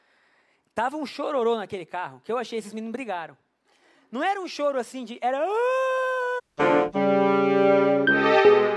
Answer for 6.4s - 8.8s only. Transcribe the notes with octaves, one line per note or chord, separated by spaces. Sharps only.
E1 D3 F3
C#3 G3
C#2 G4 A4 D#5 G6
B2 G#3 G#4